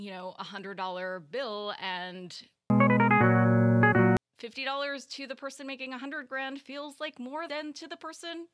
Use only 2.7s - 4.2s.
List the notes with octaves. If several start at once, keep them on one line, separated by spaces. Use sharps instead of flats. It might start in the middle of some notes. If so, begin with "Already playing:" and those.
Already playing: B2 G#3
C#5
B4
A#4
G#4
A#2 F#3 F#4
G#4
A#2 F#3 F#4